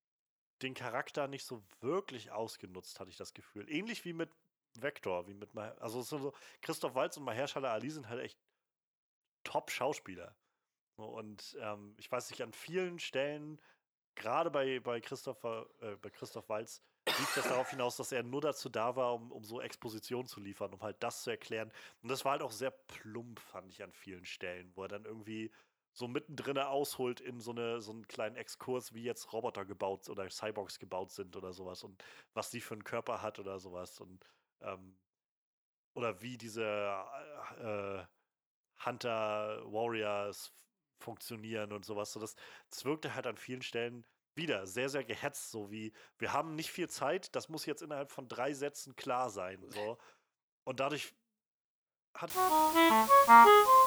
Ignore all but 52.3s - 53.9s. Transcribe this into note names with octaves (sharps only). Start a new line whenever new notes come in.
F#4
D#4
E4
A3
C#5
A#3
G#4
C5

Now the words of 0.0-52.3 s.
den Charakter nicht so wirklich ausgenutzt, hatte ich das Gefühl. Ähnlich wie mit Vector, wie mit, also so, Christoph Waltz und Mahershala Ali sind halt echt Top-Schauspieler. Und ähm, ich weiß nicht, an vielen Stellen, gerade bei, bei, Christopher, äh, bei Christoph Walz, lief das darauf hinaus, dass er nur dazu da war, um, um so Exposition zu liefern, um halt das zu erklären. Und das war halt auch sehr plump, fand ich an vielen Stellen, wo er dann irgendwie so mittendrin ausholt in so, eine, so einen kleinen Exkurs, wie jetzt Roboter gebaut oder Cyborgs gebaut sind oder sowas und was sie für einen Körper hat oder sowas. Und ähm, oder wie diese äh, Hunter Warriors funktionieren und sowas. So das, das wirkte halt an vielen Stellen wieder sehr, sehr gehetzt, so wie wir haben nicht viel Zeit, das muss jetzt innerhalb von drei Sätzen klar sein. So. Und dadurch hatte